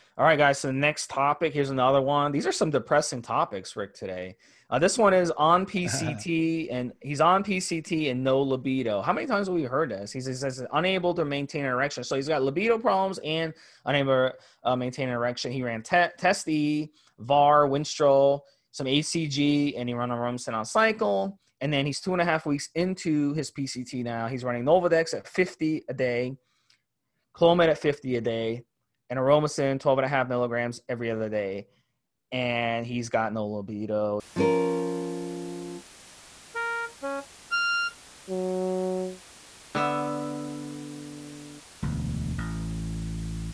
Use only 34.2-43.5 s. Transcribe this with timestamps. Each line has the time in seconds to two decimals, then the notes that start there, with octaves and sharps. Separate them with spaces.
34.36 F3 C#4 A#4
36.55 A#4
37.02 C#4
37.52 F6
38.29 F#3
39.75 D3 B3 E5
41.83 E1 D2
42.38 A1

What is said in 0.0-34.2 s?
all right, guys. So, the next topic here's another one. These are some depressing topics, Rick. Today, uh, this one is on PCT, and he's on PCT and no libido. How many times have we heard this? He says unable to maintain an erection. So he's got libido problems and unable to uh, maintain an erection. He ran te- Test E, VAR, Winstrol, some HCG, and he ran Aromasin on cycle. And then he's two and a half weeks into his PCT now. He's running Nolvadex at 50 a day Clomid at 50 a day, and Aromasin 12 and a half milligrams every other day. And he's got no libido.